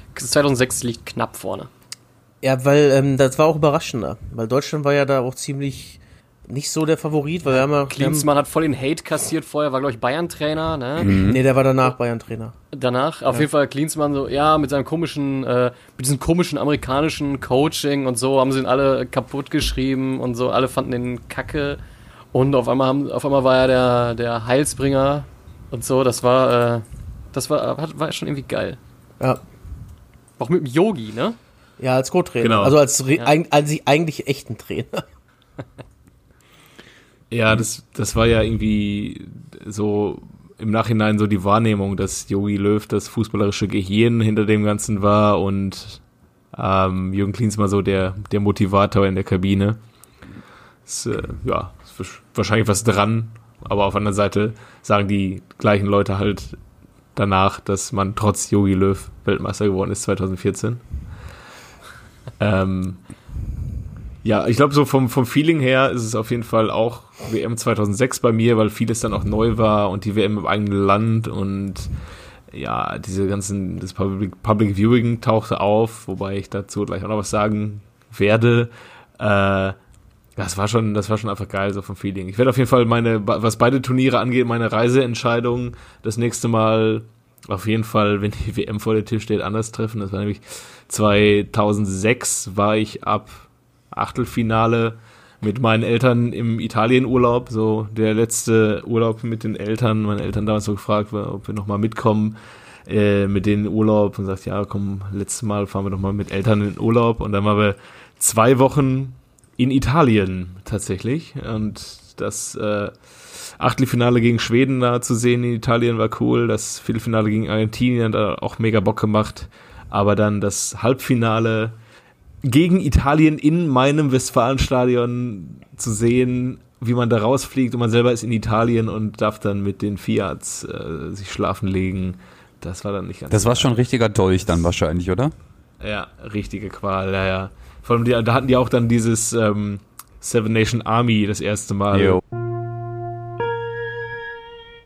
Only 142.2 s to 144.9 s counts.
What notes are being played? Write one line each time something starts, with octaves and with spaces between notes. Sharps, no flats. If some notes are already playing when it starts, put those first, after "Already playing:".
A#2 F4
A#4 G#6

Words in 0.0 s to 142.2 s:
2006 liegt knapp vorne. Ja, weil ähm, das war auch überraschender. Weil Deutschland war ja da auch ziemlich nicht so der Favorit, weil wir haben ja. Klinsmann hat voll den Hate kassiert vorher, war, glaube ich, Bayern-Trainer, ne? haben, nee, der war danach Bayern-Trainer. Danach, auf jeden Fall Klinsmann so, ja, mit seinem komischen, äh, mit diesem komischen amerikanischen Coaching und so, haben sie ihn alle kaputt geschrieben und so, alle fanden den kacke. Und auf einmal haben, auf einmal war er der, der Heilsbringer und so, das war, äh, das war war schon irgendwie geil. Ja. Auch mit dem Yogi, ne? Ja, als Co-Trainer. Genau. Also als, Ja. als eigentlich echten Trainer. Ja, das, das war ja irgendwie so im Nachhinein so die Wahrnehmung, dass Jogi Löw das fußballerische Gehirn hinter dem Ganzen war und ähm, Jürgen Klinsmann so der, der Motivator in der Kabine. Ist, äh, ja, ist wahrscheinlich was dran, aber auf der anderen Seite sagen die gleichen Leute halt danach, dass man trotz Jogi Löw Weltmeister geworden ist 2014. Ähm, ja, ich glaube, so vom, vom Feeling her ist es auf jeden Fall auch WM 2006 bei mir, weil vieles dann auch neu war und die WM im eigenen Land und ja, diese ganzen, das Public, Public Viewing tauchte auf, wobei ich dazu gleich auch noch was sagen werde. Äh, das war schon, das war schon einfach geil, so vom Feeling. Ich werde auf jeden Fall meine, was beide Turniere angeht, meine Reiseentscheidung das nächste Mal auf jeden Fall, wenn die WM vor der Tür steht, anders treffen. Das war nämlich 2006 war ich ab Achtelfinale mit meinen Eltern im Italienurlaub, so der letzte Urlaub mit den Eltern. Meine Eltern damals so gefragt, ob wir nochmal mitkommen äh, mit in Urlaub. Und sagt, ja, komm, letztes Mal fahren wir doch mal mit Eltern in den Urlaub. Und dann waren wir zwei Wochen in Italien tatsächlich. Und das äh, Achtelfinale gegen Schweden da zu sehen in Italien war cool, das Viertelfinale gegen Argentinien hat da auch mega Bock gemacht, aber dann das Halbfinale gegen Italien in meinem Westfalenstadion zu sehen, wie man da rausfliegt und man selber ist in Italien und darf dann mit den Fiats äh, sich schlafen legen. Das war dann nicht ganz Das war schon ein richtiger Dolch dann wahrscheinlich, oder? ja, richtige Qual, ja, ja. Vor allem, die, da hatten die auch dann dieses ähm, Seven Nation Army das erste Mal Jo.